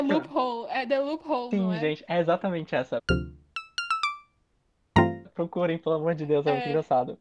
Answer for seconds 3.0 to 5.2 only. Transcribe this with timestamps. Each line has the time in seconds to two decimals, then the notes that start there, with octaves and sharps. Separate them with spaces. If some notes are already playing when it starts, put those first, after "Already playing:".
3.09 D2 C3 F3 F6
3.56 E6
3.78 F6
3.91 E6
4.03 D6
4.96 G2 E3 A3 C4 F4 A#5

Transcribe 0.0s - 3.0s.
Loophole. É The Loophole, não Sim, é? gente, é exatamente essa.